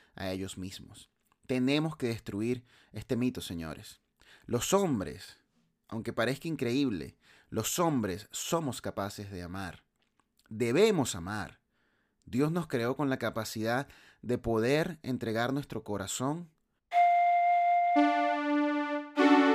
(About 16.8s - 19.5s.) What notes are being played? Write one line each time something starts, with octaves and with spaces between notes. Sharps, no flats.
F5
D4
C#4 D4 F#4 A4